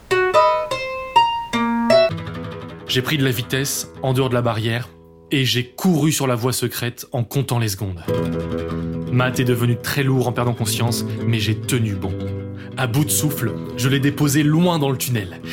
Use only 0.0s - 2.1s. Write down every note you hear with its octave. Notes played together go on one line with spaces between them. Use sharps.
F#4
A4 B4 D#5
C5
A#5
A#3
F#4 E5